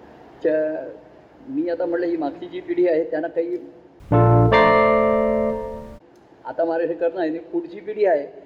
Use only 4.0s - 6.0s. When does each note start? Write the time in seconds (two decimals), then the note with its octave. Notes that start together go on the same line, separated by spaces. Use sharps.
4.11 A#1 D4 F4 A4
4.52 A3 C5 D5 A#5 D6 C7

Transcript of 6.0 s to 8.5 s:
आता मार्गदर्शन करणं आहे पुढची पिढी आहे